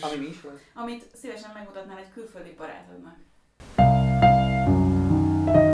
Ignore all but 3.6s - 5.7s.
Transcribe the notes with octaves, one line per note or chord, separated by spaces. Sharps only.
C2 F5
C2 F5
F#2
D#3
E5
D#3 D#5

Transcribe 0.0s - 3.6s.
Ami mi is volt? Amit szívesen megmutatnál egy külföldi barátodnak.